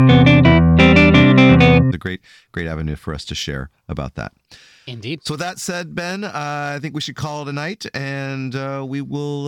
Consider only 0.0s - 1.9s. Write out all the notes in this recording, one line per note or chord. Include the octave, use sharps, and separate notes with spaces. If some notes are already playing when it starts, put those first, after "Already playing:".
Already playing: C3
E2 B3
D4
E2 E4
G3 C4
D4
C3 D4
C4
E2
B3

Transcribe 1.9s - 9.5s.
a great great avenue for us to share about that. Indeed. So with that said, Ben, uh, I think we should call it a night, and uh, we will